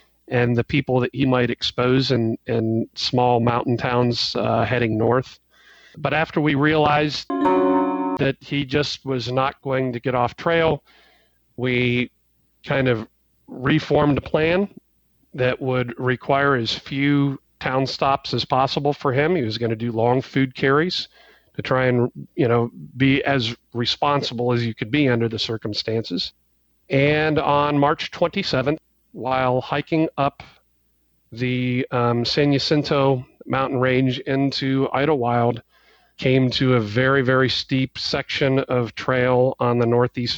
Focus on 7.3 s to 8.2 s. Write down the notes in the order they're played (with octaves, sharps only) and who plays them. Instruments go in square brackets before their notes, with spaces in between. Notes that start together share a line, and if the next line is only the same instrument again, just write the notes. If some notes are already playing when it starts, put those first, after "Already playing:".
Already playing: [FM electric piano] C#4 F#4 [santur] F4
[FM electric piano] D4
[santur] F#3 [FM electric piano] C#4